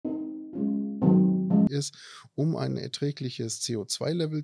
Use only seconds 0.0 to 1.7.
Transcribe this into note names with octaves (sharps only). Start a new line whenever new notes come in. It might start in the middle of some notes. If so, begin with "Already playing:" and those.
C4 D#4 A#4
G#3 C#4 F4
D#3 F#3 C4
F3 G#3 C#4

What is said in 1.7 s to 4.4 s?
ist, um ein erträgliches CO2-Level